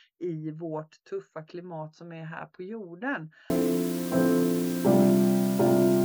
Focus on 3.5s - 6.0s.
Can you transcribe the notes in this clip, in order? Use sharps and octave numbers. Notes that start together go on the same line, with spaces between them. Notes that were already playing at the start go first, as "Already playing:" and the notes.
Already playing: D3 F3 C4 E4
D3 F3 C4 E4
C3 G3 D4 F4
C3 G3 D4 F4